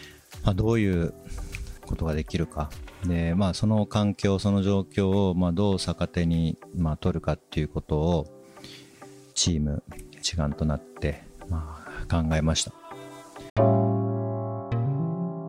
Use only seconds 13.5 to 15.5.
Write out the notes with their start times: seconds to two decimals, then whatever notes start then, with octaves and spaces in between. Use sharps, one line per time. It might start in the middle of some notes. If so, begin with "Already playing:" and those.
13.57 A2 G3 C#4 F4 C#5 E5
14.72 A#2
14.86 C#3
15.00 E3
15.15 F3
15.29 E3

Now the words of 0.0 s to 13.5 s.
まあ、どういうことができるか。で、まあ、その環境その状況をまあどう逆手にまあ取るかっていうことをチーム一丸となってまあ考えました。